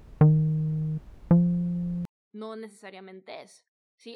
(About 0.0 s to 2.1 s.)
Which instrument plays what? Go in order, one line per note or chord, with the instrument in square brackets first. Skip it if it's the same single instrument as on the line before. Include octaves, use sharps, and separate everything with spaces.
[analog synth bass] D#3
F3